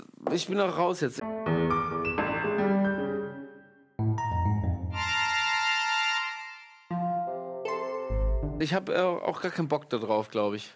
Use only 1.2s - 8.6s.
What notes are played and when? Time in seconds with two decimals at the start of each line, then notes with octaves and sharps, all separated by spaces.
1.21 A3
1.46 E2
1.70 D6
1.91 E2
2.05 E7
2.18 A1
2.44 G#3
2.58 G3
2.85 G6
2.98 C#3
3.99 A2
4.18 A#5
4.32 F2
4.45 G#2
4.63 F2
4.93 A5 A#5 C6 D6 F6
6.91 F3 F4
7.27 C3
7.65 C3 A4 C6
8.10 G#1
8.43 D3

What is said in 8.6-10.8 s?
Ich habe äh, auch gar keinen Bock darauf, glaube ich.